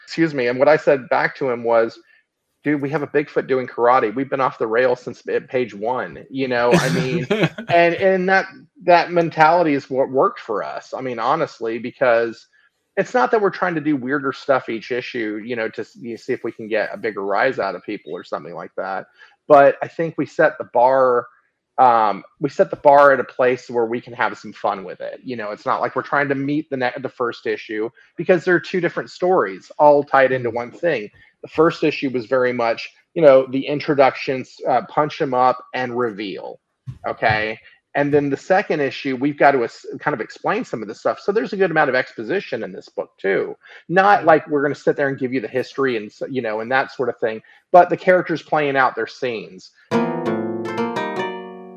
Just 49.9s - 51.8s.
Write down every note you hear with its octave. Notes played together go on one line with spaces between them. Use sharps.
E3 F3 A#3 B3
A2 F3
A4 C5
A#3
G3 D#4
F#3 D5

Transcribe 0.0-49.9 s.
Excuse me. And what I said back to him was, Dude, we have a Bigfoot doing karate. We've been off the rails since eh, page one. You know, I mean, and and that that mentality is what worked for us. I mean, honestly, because it's not that we're trying to do weirder stuff each issue, you know, to you know, see if we can get a bigger rise out of people or something like that. But I think we set the bar um, we set the bar at a place where we can have some fun with it. You know, it's not like we're trying to meet the ne- the first issue because there are two different stories all tied into one thing. The first issue was very much, you know, the introductions, uh, punch them up and reveal. Okay. And then the second issue, we've got to as- kind of explain some of this stuff. So there's a good amount of exposition in this book too. Not like we're going to sit there and give you the history and you know and that sort of thing, but the characters playing out their scenes